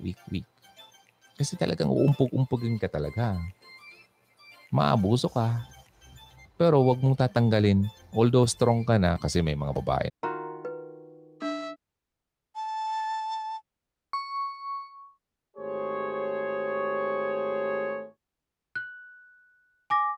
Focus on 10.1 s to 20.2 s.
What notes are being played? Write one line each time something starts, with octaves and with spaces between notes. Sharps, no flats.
D#3 F4 F#4 A#4 A#5
B4
D4 E5
A5
C#6
G#1 A3 G4 G#4 C5 C#5
F#6
G#5 D6 A#6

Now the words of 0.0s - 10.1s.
weak, weak. Kasi talagang uumpog-umpogin ka talaga. Maabuso ka. Pero wag mong tatanggalin Although strong ka na, kasi may mga babae